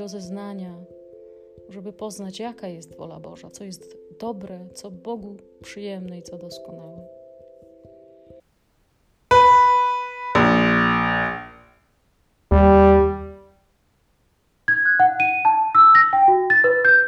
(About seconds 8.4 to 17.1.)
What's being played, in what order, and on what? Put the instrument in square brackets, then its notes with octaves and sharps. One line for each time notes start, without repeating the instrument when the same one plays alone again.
[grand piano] B4
A#1
[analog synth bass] D#2 [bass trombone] G3
[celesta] G#6
F#6
F#5
D#7
A5
E6
A#6
G5
F#4
A6
B4
G6